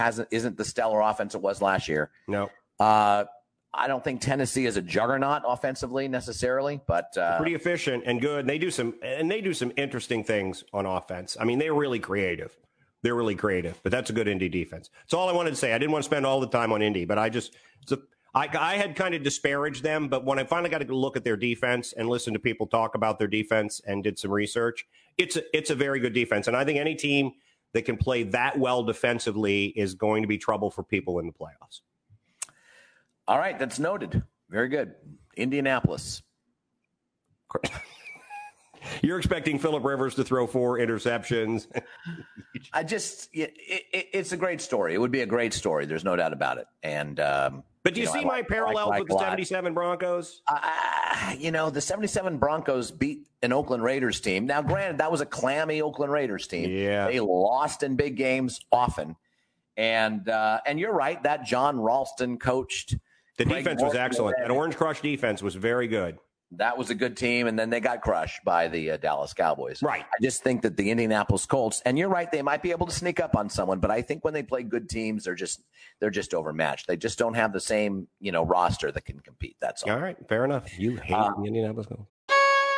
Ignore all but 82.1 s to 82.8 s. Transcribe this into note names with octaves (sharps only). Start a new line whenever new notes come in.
C#5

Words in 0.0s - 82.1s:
hasn't isn't the stellar offense it was last year. No. Uh, I don't think Tennessee is a juggernaut offensively necessarily, but uh, pretty efficient and good. They do some and they do some interesting things on offense. I mean, they're really creative. They're really creative, but that's a good Indy defense. That's all I wanted to say. I didn't want to spend all the time on Indy, but I just, a, I, I had kind of disparaged them. But when I finally got to look at their defense and listen to people talk about their defense and did some research, it's a, it's a very good defense. And I think any team that can play that well defensively is going to be trouble for people in the playoffs. All right, that's noted. Very good. Indianapolis. You're expecting Philip Rivers to throw four interceptions. I just, it, it, it's a great story. It would be a great story. There's no doubt about it. And, um, but do you, you know, see I my like, parallels like, with the 77 Broncos? Uh, you know, the 77 Broncos beat an Oakland Raiders team. Now, granted, that was a clammy Oakland Raiders team. Yeah. They lost in big games often. And, uh, and you're right. That John Ralston coached. The Craig defense was excellent. That Orange Crush defense was very good that was a good team, and then they got crushed by the uh, Dallas Cowboys. Right. I just think that the Indianapolis Colts, and you're right, they might be able to sneak up on someone, but I think when they play good teams, they're just they're just overmatched. They just don't have the same you know roster that can compete. That's all. All right, fair enough. You hate uh, the Indianapolis Colts.